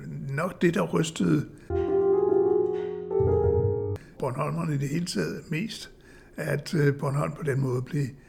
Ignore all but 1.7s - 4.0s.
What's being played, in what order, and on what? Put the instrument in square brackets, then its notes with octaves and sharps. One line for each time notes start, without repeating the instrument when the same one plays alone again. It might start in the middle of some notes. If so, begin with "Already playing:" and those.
Already playing: [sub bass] F2 [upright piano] F4 G4
[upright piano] F4 G4
G4
F#4 G#4
F4 G4
F#4 G#4
G4 A4
[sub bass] F#2
[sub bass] F2 [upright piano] G#4 A#4
[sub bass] F#2 [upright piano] G#4 A#4
[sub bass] G2